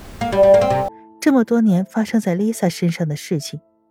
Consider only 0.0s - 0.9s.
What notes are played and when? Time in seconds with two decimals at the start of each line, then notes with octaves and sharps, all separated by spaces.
0.21 A#3
0.32 G3
0.43 G3
0.54 A#3
0.61 C4
0.70 C3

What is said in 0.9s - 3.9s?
这么多年发生在 Lisa 身上的事情，